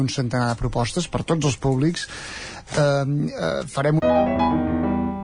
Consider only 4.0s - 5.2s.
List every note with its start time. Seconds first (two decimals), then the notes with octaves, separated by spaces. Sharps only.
4.02 E2 B4 D#5
4.09 G#5
4.14 D#5 G5
4.18 G3
4.26 C#5 E5
4.35 E2 G#5 B5
4.51 D#3
4.67 E2
4.83 G3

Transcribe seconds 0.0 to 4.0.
un centenar de propostes per tots els públics. Eh, eh, farem